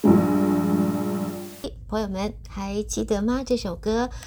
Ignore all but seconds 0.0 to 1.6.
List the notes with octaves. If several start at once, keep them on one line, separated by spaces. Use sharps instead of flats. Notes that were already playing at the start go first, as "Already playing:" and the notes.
A#1 G2 G#3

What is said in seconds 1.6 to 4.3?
朋友们还记得吗？这首歌